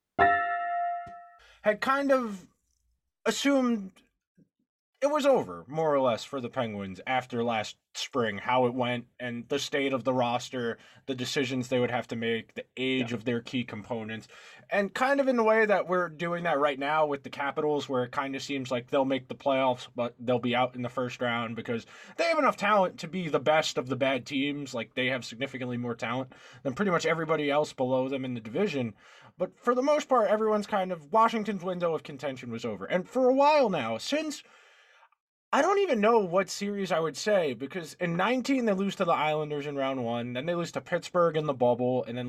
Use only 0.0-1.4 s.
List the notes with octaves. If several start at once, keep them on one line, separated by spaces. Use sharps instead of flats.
F5 E6 A6 A#6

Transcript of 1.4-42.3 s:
had kind of assumed it was over more or less for the Penguins after last spring, how it went and the state of the roster, the decisions they would have to make, the age yeah. of their key components, and kind of in the way that we're doing that right now with the Capitals, where it kind of seems like they'll make the playoffs, but they'll be out in the first round because they have enough talent to be the best of the bad teams. Like they have significantly more talent than pretty much everybody else below them in the division. But for the most part, everyone's kind of Washington's window of contention was over. And for a while now, since I don't even know what series I would say because in 19 they lose to the Islanders in round 1, then they lose to Pittsburgh in the bubble, and then